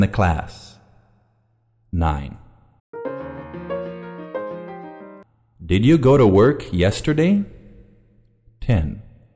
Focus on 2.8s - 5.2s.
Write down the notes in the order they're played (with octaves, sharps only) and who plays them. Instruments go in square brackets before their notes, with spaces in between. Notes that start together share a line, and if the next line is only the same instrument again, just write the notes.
[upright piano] A#4
[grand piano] C#3 [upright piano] C5
[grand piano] D#2
D#2
F3
[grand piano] A#3 [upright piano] C#5
[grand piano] F3
A#4
D#4
[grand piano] G#3 [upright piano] C5
[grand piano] F3
G4
D#4
G3